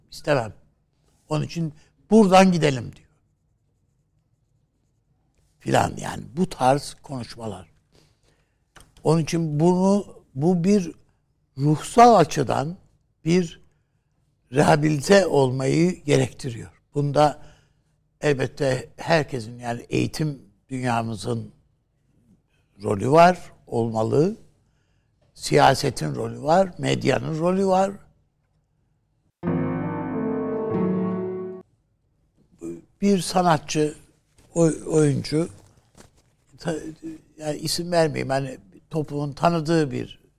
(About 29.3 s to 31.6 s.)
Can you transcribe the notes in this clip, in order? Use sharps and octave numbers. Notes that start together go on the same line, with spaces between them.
G#1 F3
D4
D#2 D#3 A3
A2 F#3
F#4